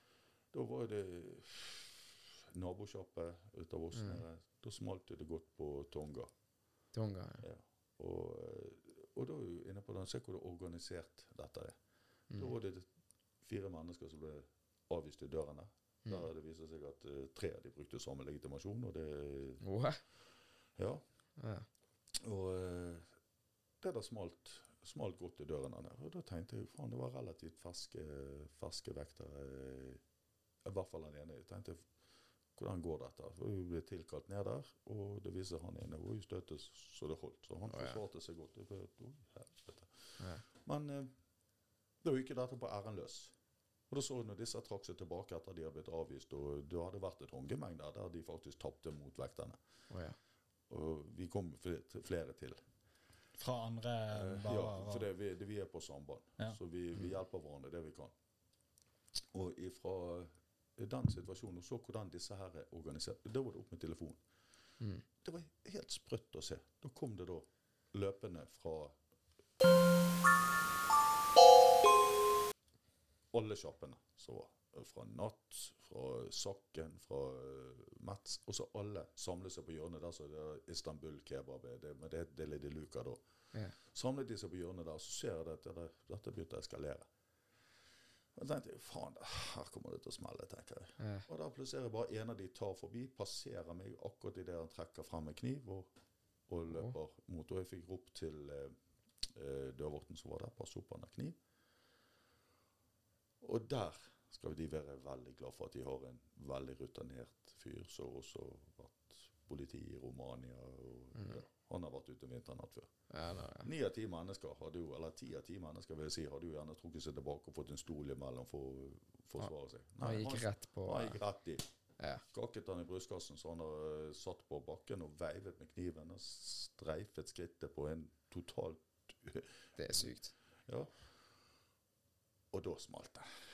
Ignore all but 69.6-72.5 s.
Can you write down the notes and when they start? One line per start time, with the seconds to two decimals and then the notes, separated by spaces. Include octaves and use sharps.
69.61 F3 C5
70.24 C#6 D#6 F6 A6
70.90 A5 D6
71.36 B4 C5 F5 F#5 G#5
71.84 G#4 C6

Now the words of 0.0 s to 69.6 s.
Da var det nabosjappe ut av oss mm. Da smalt det godt på Tonga. Tonga. Ja. Og, eh, og da er vi inne på den, se hvor det organisert dette er. Da var det fire mennesker som ble avvist i dørene. Der det viser seg at uh, tre av de brukte samme legitimasjon. Og det Åh. Ja. Ja. Og uh, det der smalt, smalt godt i dørene der. Og da tenkte jeg faen, det var relativt ferske, ferske vektere. I hvert fall den ene. Jeg tenkte hvordan går dette? For Hun ble tilkalt ned der, og det viser han ene var jo støtet så det holdt. Så han forsvarte seg godt. Jeg bare, «Oi, helvete». Ja. Men eh, da gikk dette på æren løs. Og da så jeg når disse trakk seg tilbake etter de hadde blitt avvist, og det hadde vært et håndgemeng der der de faktisk tapte mot vekterne. Ja. Og vi kom flere til. Fra andre Eh, barer. ja, for det, vi, det, vi er på samband. Ja. Så vi, vi hjelper hverandre det vi kan. Og ifra den situasjonen, og så hvordan disse her er organisert, da var det opp med telefonen. Mm. Det var helt sprøtt å se. Da kom det da løpende fra